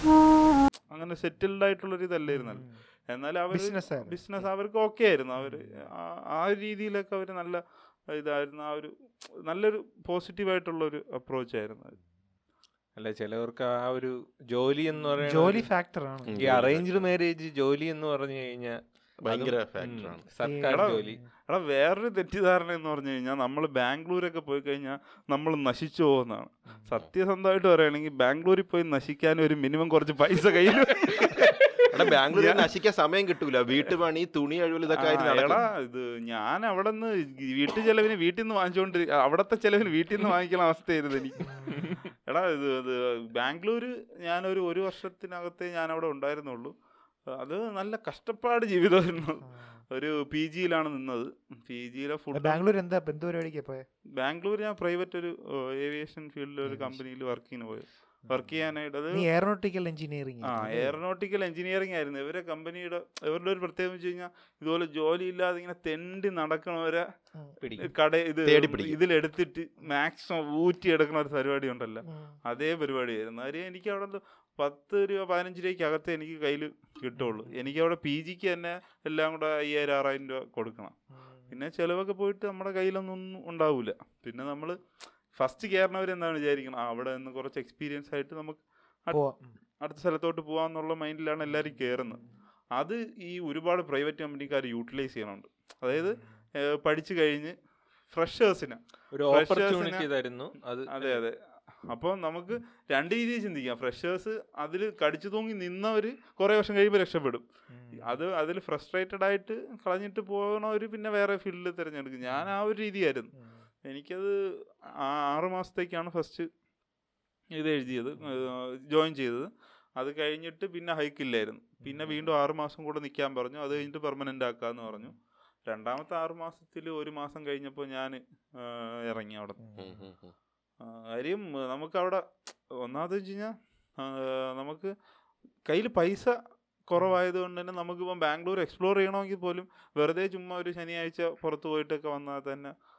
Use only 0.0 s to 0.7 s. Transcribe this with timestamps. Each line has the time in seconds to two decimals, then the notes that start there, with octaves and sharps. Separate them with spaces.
0.03 D#4
0.52 C#4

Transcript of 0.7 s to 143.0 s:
അങ്ങനെ സെറ്റിൽഡ് ആയിട്ടുള്ളൊരു ഇതല്ലായിരുന്നല്ലോ എന്നാൽ അവർ ബിസിനസ് അവർക്ക് ഓക്കെ ആയിരുന്നു. അവർ ആ രീതിയിലൊക്കെ അവർ നല്ല ഇതായിരുന്നു ആ ഒരു നല്ലൊരു പോസിറ്റീവായിട്ടുള്ളൊരു അപ്രോച്ച് ആയിരുന്നു അത്. അല്ല ചിലവർക്ക് ആ ഒരു ജോലി എന്ന് പറയുന്നത് ജോലി ഫാക്ടറാണ്. ഈ അറേഞ്ച്ഡ് മാരേജ് ജോലി എന്ന് പറഞ്ഞു കഴിഞ്ഞാൽ ഭയങ്കര ഫാക്ടറാണ് സർക്കാർ എടാ, ജോലി. എടാ വേറൊരു തെറ്റിദ്ധാരണ എന്ന് പറഞ്ഞു കഴിഞ്ഞാൽ നമ്മൾ ബാംഗ്ലൂരൊക്കെ പോയി കഴിഞ്ഞാൽ നമ്മൾ നശിച്ചു പോകുന്നതാണ്. സത്യസന്ധമായിട്ട് പറയുകയാണെങ്കിൽ ബാംഗ്ലൂരിൽ പോയി നശിക്കാൻ ഒരു മിനിമം കുറച്ച് പൈസ കയ്യിൽ ബാംഗ്ലൂരിൽ നശിക്കാൻ സമയം കിട്ടൂല. വീട്ടുപണി തുണി അഴിവൽ ഇതൊക്കെ ആയിരുന്നു നടക്കും എടാ ഇത് ഞാൻ അവിടെ നിന്ന് വീട്ടു ചെലവിന് വീട്ടിൽ നിന്ന് വാങ്ങിച്ചുകൊണ്ട് അവിടത്തെ ചെലവിന് വീട്ടിൽ നിന്ന് വാങ്ങിക്കുന്ന അവസ്ഥയായിരുന്നു എനിക്ക്. എടാ ഇത് ഇത് ബാംഗ്ലൂര് ഞാനൊരു ഒരു വർഷത്തിനകത്തെ ഞാൻ അവിടെ ഉണ്ടായിരുന്നുള്ളൂ. അത് നല്ല കഷ്ടപ്പാട് ജീവിതമായിരുന്നു. ഒരു പി ജിയിലാണ് നിന്നത്. പി ജിയിലെ ഫുഡ് ബാംഗ്ലൂർ എന്താ? എന്ത് പരിപാടിക്കാ പോയെ? ബാംഗ്ലൂർ ഞാൻ പ്രൈവറ്റ് ഒരു ഏവിയേഷൻ ഫീൽഡിലെ ഒരു കമ്പനിയിൽ വർക്കിന് പോയി. വർക്ക് ചെയ്യാനായിട്ട് അത് നീ എയറോനോട്ടിക്കൽ എഞ്ചിനീയറിംഗ് ആ എയറോനോട്ടിക്കൽ എഞ്ചിനീയറിംഗ് ആയിരുന്നു. ഇവരെ കമ്പനിയുടെ ഇവരുടെ ഒരു പ്രത്യേകത വെച്ച് കഴിഞ്ഞാൽ ഇതുപോലെ ജോലി ഇല്ലാതെ ഇങ്ങനെ തെണ്ടി നടക്കണവരെ കട ഇത്. ഇതിലെടുത്തിട്ട് മാക്സിമം ഊറ്റി എടുക്കുന്ന ഒരു പരിപാടി ഉണ്ടല്ലോ. അതേ പരിപാടിയായിരുന്നു. കാര്യം എനിക്ക് അവിടെ പത്ത് രൂപ പതിനഞ്ച് രൂപയ്ക്ക് അകത്ത് എനിക്ക് കയ്യിൽ കിട്ടുള്ളൂ. എനിക്ക് അവിടെ പി ജിക്ക് തന്നെ എല്ലാം കൂടെ അയ്യായിരം ആറായിരം രൂപ കൊടുക്കണം. പിന്നെ ചിലവൊക്കെ പോയിട്ട് നമ്മുടെ കയ്യിലൊന്നും ഉണ്ടാവില്ല പിന്നെ നമ്മൾ ഫസ്റ്റ് കയറണവർ എന്താണ് വിചാരിക്കണം ആ, അവിടെ നിന്ന് കുറച്ച് എക്സ്പീരിയൻസ് ആയിട്ട് നമുക്ക് അടുത്ത സ്ഥലത്തോട്ട് പോകാന്നുള്ള മൈൻഡിലാണ് എല്ലാവരും കയറുന്നത് അത് ഈ ഒരുപാട് പ്രൈവറ്റ് കമ്പനിക്കാർ യൂട്ടിലൈസ് ചെയ്യണുണ്ട്. അതായത് പഠിച്ചു കഴിഞ്ഞ് ഫ്രഷേഴ്സിന് ഒരു Freshers തരുന്നു. അതെ അതെ അപ്പോൾ നമുക്ക് രണ്ട് രീതിയിൽ ചിന്തിക്കാം. ഫ്രഷേഴ്സ് അതിൽ കടിച്ചു തൂങ്ങി നിന്നവർ കുറേ വർഷം കഴിയുമ്പോൾ രക്ഷപ്പെടും. അത് അതിൽ ഫ്രസ്ട്രേറ്റഡ് ആയിട്ട് കളഞ്ഞിട്ട് പോകണവർ പിന്നെ വേറെ ഫീൽഡിൽ തിരഞ്ഞെടുക്കും. ഞാൻ ആ ഒരു രീതിയായിരുന്നു. എനിക്കത് ആറ് മാസത്തേക്കാണ് ഫസ്റ്റ് ഇത് എഴുതിയത് ജോയിൻ ചെയ്തത്. അത് കഴിഞ്ഞിട്ട് പിന്നെ ഹൈക്കില്ലായിരുന്നു. പിന്നെ വീണ്ടും ആറ് മാസം കൂടെ നിൽക്കാൻ പറഞ്ഞു. അത് കഴിഞ്ഞിട്ട് പെർമനന്റ് ആക്കാമെന്ന് പറഞ്ഞു. രണ്ടാമത്തെ ആറ് മാസത്തിൽ ഒരു മാസം കഴിഞ്ഞപ്പോൾ ഞാൻ ഇറങ്ങി അവിടെ. ഉം, നമുക്ക് അവിടെ കാര്യം ഒന്നാമത് വെച്ച് കഴിഞ്ഞാൽ നമുക്ക് കയ്യിൽ പൈസ കുറവായതുകൊണ്ട് തന്നെ നമുക്കിപ്പം ബാംഗ്ലൂർ എക്സ്പ്ലോർ ചെയ്യണമെങ്കിൽ പോലും വെറുതെ ചുമ്മാ ഒരു ശനിയാഴ്ച പുറത്ത് പോയിട്ടൊക്കെ വന്നാൽ തന്നെ